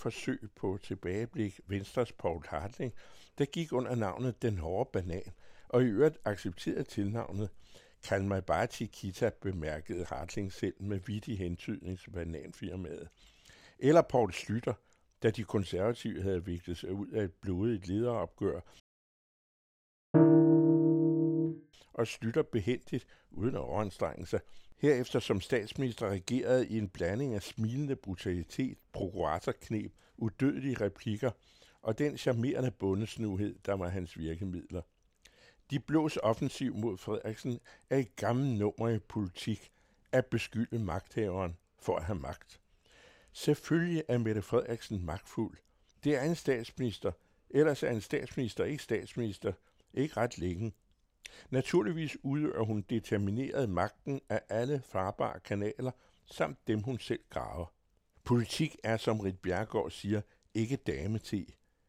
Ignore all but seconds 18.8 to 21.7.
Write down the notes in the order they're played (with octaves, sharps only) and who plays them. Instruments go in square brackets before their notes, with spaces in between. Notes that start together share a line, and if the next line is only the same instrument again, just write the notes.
[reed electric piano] D#3 D4 E4 A#4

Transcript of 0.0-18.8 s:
forsøg på tilbageblik Venstres Paul Hartling, der gik under navnet Den Hårde Banan, og i øvrigt accepterede tilnavnet Kald mig bare Chiquita, bemærkede Hartling selv med vittig hentydning til bananfirmaet. Eller Paul Slytter, da de konservative havde viklet sig ud af et blodigt lederopgør,